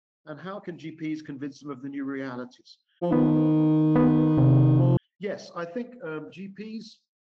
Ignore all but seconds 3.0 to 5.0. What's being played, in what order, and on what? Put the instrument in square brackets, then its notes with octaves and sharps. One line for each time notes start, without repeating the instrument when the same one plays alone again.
[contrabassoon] F3
[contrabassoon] D#3 [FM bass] B3
[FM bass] B3
C3
[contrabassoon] F3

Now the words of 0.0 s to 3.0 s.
and how can GPs convince them of the new realities?